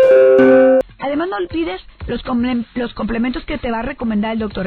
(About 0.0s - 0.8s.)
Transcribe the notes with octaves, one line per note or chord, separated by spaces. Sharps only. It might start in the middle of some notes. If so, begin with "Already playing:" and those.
Already playing: C5
G4
C4 C5